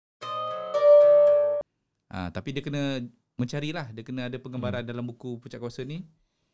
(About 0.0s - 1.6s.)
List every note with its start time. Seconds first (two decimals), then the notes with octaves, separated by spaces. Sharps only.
0.21 A#2 C5 D#5
0.47 F#3 A3
0.74 C3 A#4 D5
1.00 D#3 A3
1.27 A2